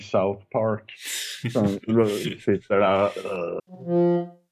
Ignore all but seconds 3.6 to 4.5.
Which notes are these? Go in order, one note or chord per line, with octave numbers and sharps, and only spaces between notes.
F#3
C3
F3